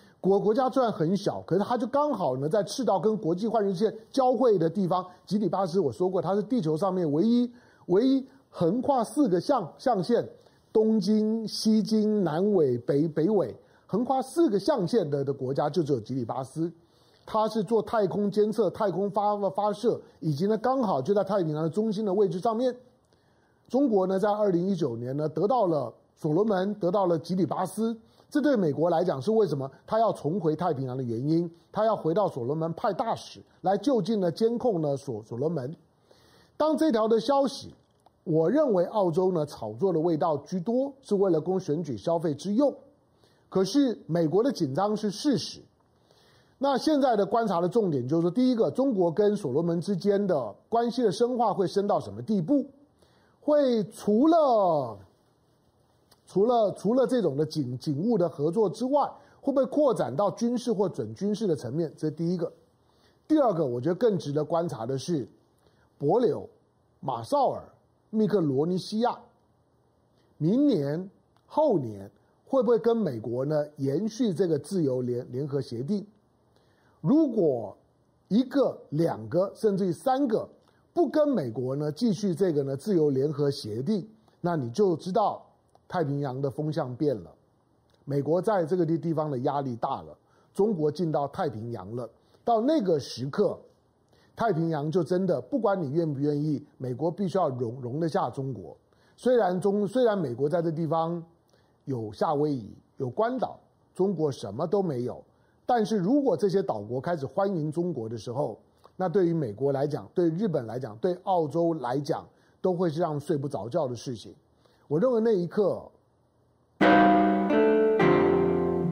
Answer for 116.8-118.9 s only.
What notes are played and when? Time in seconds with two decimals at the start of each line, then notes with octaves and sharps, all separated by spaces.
116.81 G3 D#4 F#4 B4 C#5 F5
117.50 A3 D4
118.00 F2 G#2 D3 F3 G4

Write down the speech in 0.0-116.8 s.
国国家虽然很小，可是它就刚好呢在赤道跟国际换日线交汇的地方。吉里巴斯我说过，它是地球上面唯一唯一横跨四个象象限：东经、西经、南纬、北北纬，横跨四个象限的的国家，就只有吉里巴斯。它是做太空监测、太空发发射，以及呢刚好就在太平洋的中心的位置上面。中国呢在二零一九年呢得到了所罗门，得到了吉里巴斯，这对美国来讲是为什么？他要重回太平洋的原因，他要回到所罗门派大使来就近呢监控呢所所罗门。当这条的消息，我认为澳洲呢炒作的味道居多，是为了供选举消费之用。可是美国的紧张是事实。那现在的观察的重点就是说，第一个，中国跟所罗门之间的关系的深化会深到什么地步？会除了除了除了这种的警警务的合作之外，会不会扩展到军事或准军事的层面？这是第一个。第二个，我觉得更值得观察的是，帛琉、马绍尔、密克罗尼西亚，明年后年会不会跟美国呢延续这个自由联联合协定？如果一个、两个，甚至于三个不跟美国呢继续这个呢自由联合协定，那你就知道太平洋的风向变了。美国在这个地地方的压力大了，中国进到太平洋了。到那个时刻，太平洋就真的不管你愿不愿意，美国必须要容容得下中国。虽然中虽然美国在这地方有夏威夷、有关岛，中国什么都没有。但是如果这些岛国开始欢迎中国的时候，那对于美国来讲，对日本来讲，对澳洲来讲，都会是让睡不着觉的事情。我认为那一刻